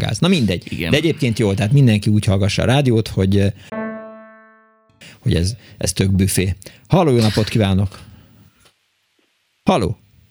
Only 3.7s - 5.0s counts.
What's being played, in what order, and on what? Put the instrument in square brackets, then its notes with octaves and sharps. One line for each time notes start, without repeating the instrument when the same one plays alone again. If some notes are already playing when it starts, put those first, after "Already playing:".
[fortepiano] A3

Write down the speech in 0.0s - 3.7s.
gáz. Na mindegy. Igen. De egyébként jól, tehát mindenki úgy hallgassa a rádiót, hogy,